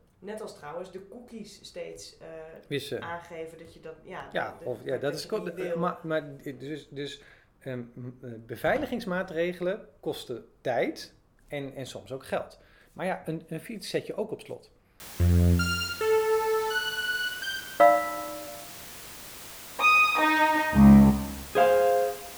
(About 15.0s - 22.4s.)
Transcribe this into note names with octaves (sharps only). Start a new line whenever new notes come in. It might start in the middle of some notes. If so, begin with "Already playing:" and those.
F2
F6
A4
F#6
G6
D#4 D5 F5 B5 E6
D#6
D#4
C#2
G#4 C5 F5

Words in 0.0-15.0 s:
Net als trouwens de cookies steeds uh, aangeven dat je dat. Ja, ja, of, ja dat, is. Maar, maar dus, dus um, beveiligingsmaatregelen kosten tijd en, en soms ook geld. Maar ja, een, een fiets zet je ook op slot.